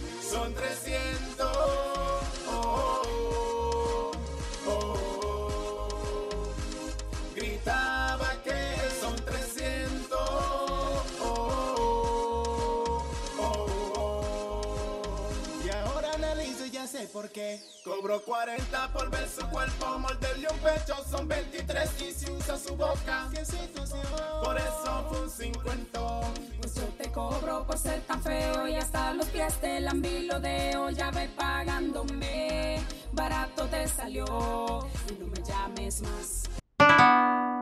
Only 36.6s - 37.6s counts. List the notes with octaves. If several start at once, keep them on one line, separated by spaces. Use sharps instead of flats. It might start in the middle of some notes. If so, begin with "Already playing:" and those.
D4
E4
B3